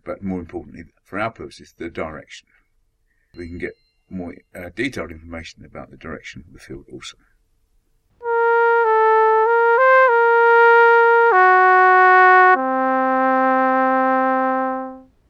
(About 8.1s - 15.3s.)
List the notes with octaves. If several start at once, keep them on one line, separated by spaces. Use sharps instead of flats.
A#4
A4
A#4
C5
A#4
F#4
C4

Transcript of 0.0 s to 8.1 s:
but more importantly, for our purposes, the direction. We can get more uh, detailed information about the direction of the field also.